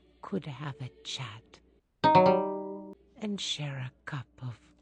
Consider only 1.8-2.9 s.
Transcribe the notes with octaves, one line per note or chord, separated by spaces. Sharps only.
D#4
F#3
G3